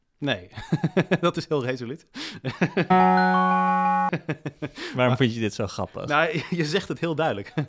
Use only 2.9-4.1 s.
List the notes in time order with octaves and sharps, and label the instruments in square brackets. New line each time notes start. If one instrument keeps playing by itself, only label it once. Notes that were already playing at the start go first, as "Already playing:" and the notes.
Already playing: [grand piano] F#3
[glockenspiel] G#5
F#6
C#6
G#5
G#5
G#5